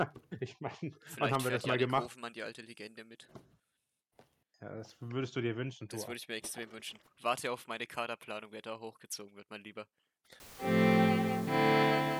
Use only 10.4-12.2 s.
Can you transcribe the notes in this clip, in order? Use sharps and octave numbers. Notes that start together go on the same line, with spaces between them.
A2 F3 A3 C4 G4
D3 A3 C4 E4